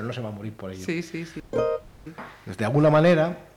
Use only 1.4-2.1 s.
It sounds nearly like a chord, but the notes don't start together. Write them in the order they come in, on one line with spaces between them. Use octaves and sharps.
C5 A#4 D#5